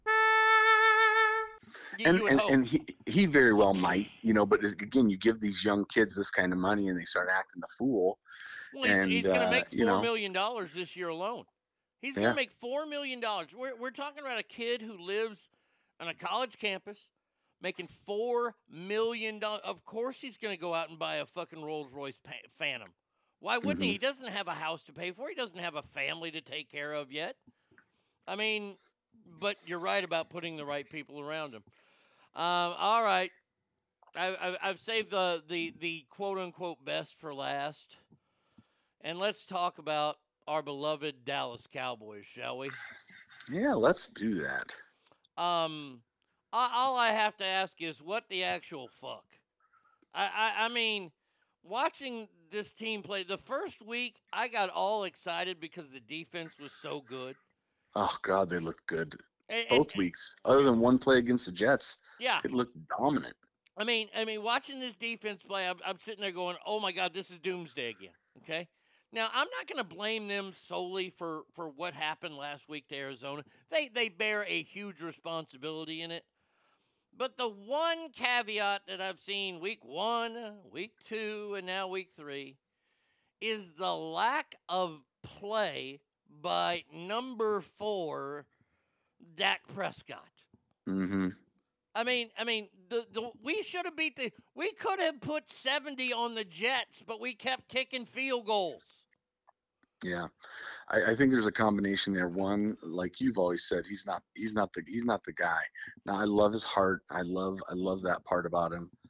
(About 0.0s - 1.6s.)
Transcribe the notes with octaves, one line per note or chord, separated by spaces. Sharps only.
A4